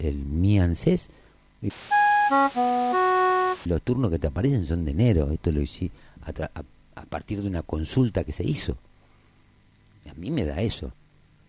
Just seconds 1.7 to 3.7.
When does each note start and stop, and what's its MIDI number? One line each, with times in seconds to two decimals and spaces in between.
1.91 2.27 80
2.31 2.46 61
2.56 2.92 59
2.92 3.52 66